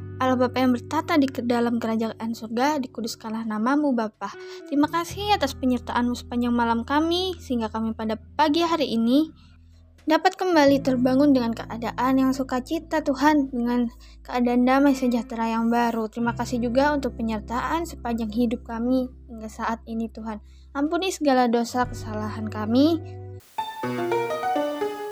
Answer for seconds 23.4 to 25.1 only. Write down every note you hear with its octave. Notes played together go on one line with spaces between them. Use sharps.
A5
B2
F4
A#4
D#5
F#5
D4
G#4